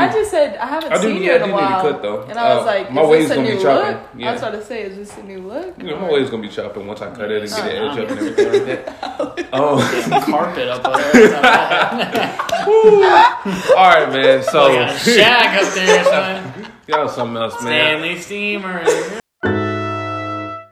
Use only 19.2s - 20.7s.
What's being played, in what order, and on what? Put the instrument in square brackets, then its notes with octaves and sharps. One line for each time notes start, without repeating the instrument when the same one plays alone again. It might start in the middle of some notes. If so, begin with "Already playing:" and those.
[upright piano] G#2 F#6 [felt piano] F#4 A4 A6 [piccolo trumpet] E5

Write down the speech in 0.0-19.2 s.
I just said I haven't I do- seen yeah, you in I a do need a while. cut, though. And I was Uh, like, my is wave's this a gonna be new chopping. look? Yeah. I was about to say, is this a new look? You know, my wave's gonna be chopping once I cut it and get the Yeah. edge up and everything like that. Oh, carpet up there. all right, man. So Oh, got a shack up there, son. y'all something else, man. Stanley Steamer.